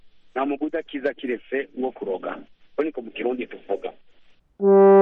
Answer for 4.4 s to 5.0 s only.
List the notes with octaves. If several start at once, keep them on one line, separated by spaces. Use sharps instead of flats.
G3